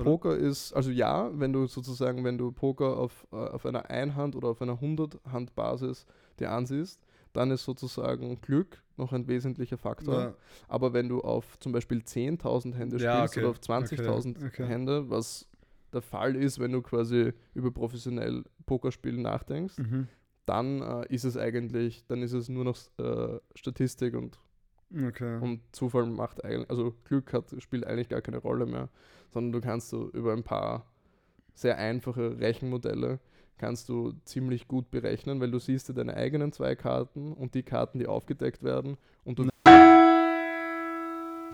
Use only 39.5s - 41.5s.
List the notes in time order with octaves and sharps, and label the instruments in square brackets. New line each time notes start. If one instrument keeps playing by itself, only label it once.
[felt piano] E4 F#5 G#6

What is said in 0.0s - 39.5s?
Poker ist, also ja, wenn du sozusagen, wenn du Poker auf, äh, auf einer Einhand oder auf einer 100-Hand-Basis dir ansiehst, dann ist sozusagen Glück noch ein wesentlicher Faktor. Ja. Aber wenn du auf zum Beispiel 10.000 Hände spielst ja, okay. oder auf 20.000 okay. okay. Hände, was der Fall ist, wenn du quasi über professionell Pokerspielen nachdenkst, mhm. dann äh, ist es eigentlich, dann ist es nur noch äh, Statistik und, okay. und Zufall macht eigentlich, also Glück hat, spielt eigentlich gar keine Rolle mehr, sondern du kannst so über ein paar sehr einfache Rechenmodelle kannst du ziemlich gut berechnen, weil du siehst dir deine eigenen zwei Karten und die Karten, die aufgedeckt werden und du ja.